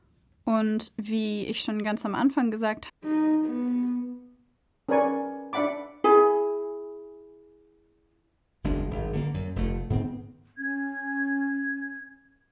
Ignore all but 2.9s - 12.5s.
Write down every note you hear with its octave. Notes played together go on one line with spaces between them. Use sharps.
D#4
B3
C#4 A#4 B4 D5 G#5 C#6
D4 D5 E5 F#5 B5 D6
E4 G#4 G#5
F#1 E2 G#3 D4
G#1 G2
D3 A3 A#3
F#2
F1 A3
G#2 D#3 B3 C4
C#4 G#6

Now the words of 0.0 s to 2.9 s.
Und wie ich schon ganz am Anfang gesagt